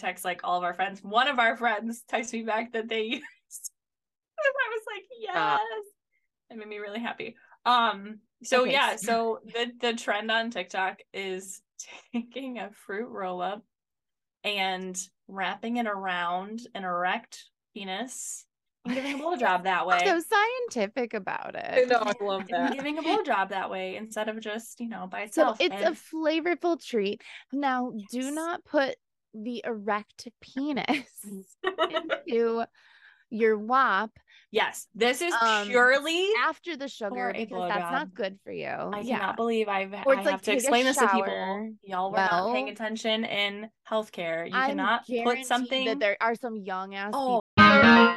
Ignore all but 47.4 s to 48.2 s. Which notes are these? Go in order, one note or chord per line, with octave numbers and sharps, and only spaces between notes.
G#3 D#4
C#4
D#3 A#3
F3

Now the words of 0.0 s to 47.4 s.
text like all of our friends. One of our friends texted me back that they used. and I was like, yes. It made me really happy. Um, so Okay, yeah, so- the the trend on TikTok is taking a fruit roll up and wrapping it around an erect penis and giving a blowjob that way. so scientific about it. know, I love and that. giving a blowjob that way instead of just, you know, by itself. So itself. it's a flavorful treat. Now, do not put the erect penis into your WAP yes, this is Um, purely after the sugar because that's not good for you. I yeah. cannot believe I've Or I like have to explain this to people. Y'all were not paying attention in healthcare. You I'm cannot put something that there are some young ass Oh.